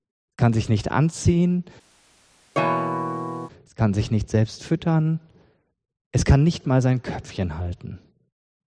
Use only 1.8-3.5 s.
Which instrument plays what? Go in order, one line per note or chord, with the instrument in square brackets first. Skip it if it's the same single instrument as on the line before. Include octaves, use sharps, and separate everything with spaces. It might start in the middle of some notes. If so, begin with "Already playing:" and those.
[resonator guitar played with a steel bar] B2 E3 A#3 C#5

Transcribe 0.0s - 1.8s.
Es kann sich nicht anziehen,